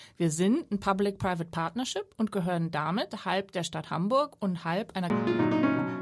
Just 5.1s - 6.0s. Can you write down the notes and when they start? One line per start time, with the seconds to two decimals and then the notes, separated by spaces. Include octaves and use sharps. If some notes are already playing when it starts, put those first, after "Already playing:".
Already playing: A#2 F#3 G#3
5.27 F4
5.39 A#2 F#3 D#4
5.51 D#4
5.63 C#4
5.75 B2 F#3